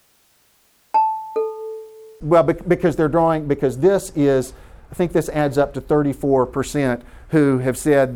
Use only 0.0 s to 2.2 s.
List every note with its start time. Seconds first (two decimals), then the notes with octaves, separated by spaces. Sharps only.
0.94 A5
1.36 A4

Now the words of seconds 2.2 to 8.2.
well because they're drawing because this is I think this adds up to 34% who have said